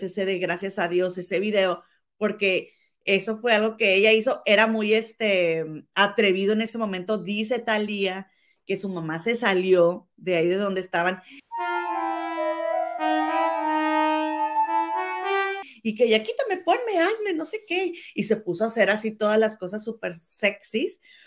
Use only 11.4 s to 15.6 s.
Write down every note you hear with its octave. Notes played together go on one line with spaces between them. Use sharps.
A#5
F4
A5
E4
G5
F5
D#5
E5
F#5
F5
D#4 F#5
F#5
G5
E4
A5
D#4
A#5
A5
E4
F#4
G4